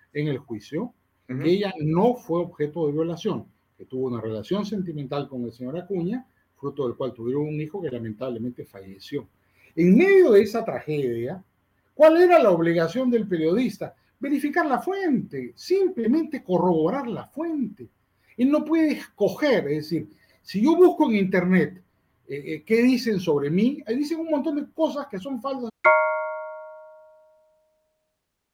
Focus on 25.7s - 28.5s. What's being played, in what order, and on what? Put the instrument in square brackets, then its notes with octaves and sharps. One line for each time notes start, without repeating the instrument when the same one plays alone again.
[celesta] D#5 A#5 C#6 F6 C7 C#7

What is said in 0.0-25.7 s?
en el juicio, ella no fue objeto de violación, que tuvo una relación sentimental con el señor Acuña, fruto del cual tuvieron un hijo que lamentablemente falleció. En medio de esa tragedia, ¿cuál era la obligación del periodista? Verificar la fuente, simplemente corroborar la fuente. Él no puede escoger, es decir, si yo busco en Internet eh, eh, qué dicen sobre mí, ahí dicen un montón de cosas que son falsas,